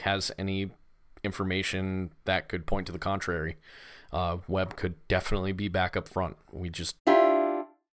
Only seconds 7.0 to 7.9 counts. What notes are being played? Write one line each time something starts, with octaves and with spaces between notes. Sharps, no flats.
D4 E4 F4 G4